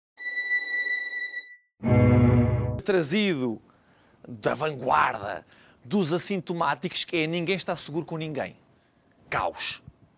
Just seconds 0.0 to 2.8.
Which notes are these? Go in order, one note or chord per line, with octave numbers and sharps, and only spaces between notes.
B6
D2 G#2 B2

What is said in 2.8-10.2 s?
trazido da vanguarda dos assintomáticos, que é ninguém está seguro com ninguém. Caos.